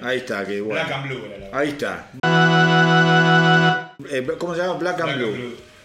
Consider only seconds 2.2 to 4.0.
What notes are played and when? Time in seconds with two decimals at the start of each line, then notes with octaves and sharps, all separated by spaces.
2.23 E3 F#4 B4 F#5